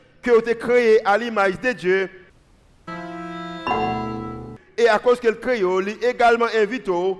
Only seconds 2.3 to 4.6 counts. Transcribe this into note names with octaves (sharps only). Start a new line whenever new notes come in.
F3 E4
D1 B2 A3 F#5 B5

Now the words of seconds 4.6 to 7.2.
et à cause qu'elle crée, il également invité